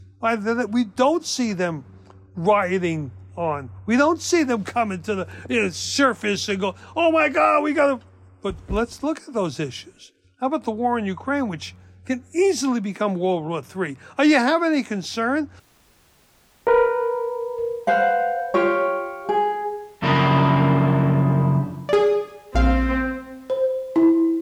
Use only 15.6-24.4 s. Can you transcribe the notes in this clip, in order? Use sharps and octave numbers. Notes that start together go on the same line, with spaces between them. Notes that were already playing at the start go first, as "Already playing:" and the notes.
A#4 B4
B4 C5 F5 F#5
F4 G4 C#5
G#4
F#2 C#3 F3 A#3 D4 E4
G#4 D5
A#1 C4 F5
C5
E4